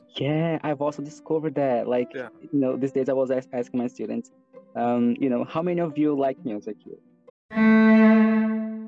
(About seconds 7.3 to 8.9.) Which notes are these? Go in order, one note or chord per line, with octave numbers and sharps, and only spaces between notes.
A3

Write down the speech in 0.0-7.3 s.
Yeah, I've also discovered that. Like, yeah. you know, these days I was asking my students, um, you know, how many of you like music here?